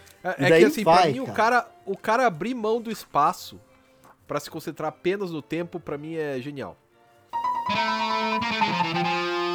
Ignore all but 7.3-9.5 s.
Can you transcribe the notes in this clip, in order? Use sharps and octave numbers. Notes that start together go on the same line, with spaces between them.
A#5
B5
A#5
G#3 B5
A3 A#5
B5
A#5
B5
A#5
B5
A#3 A#5
A3
G#3 A5
E3
F3 A#5
E3 A5
F3 G5
F3 G#5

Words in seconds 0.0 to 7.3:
É, é que assim, vai, pra mim, cara. o cara, o cara abrir mão do espaço para se concentrar apenas no tempo, para mim é genial.